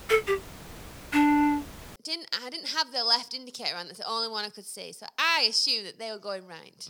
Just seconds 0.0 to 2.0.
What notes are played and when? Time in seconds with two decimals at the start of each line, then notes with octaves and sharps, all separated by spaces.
0.10 A4
0.27 G4
1.13 D4